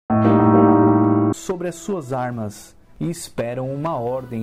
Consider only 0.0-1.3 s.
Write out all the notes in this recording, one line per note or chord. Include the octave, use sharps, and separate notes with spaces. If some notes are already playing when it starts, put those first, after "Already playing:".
A2 D#5
G3 A#3 D#4
A2
G3 A#3 D#4
A2
G3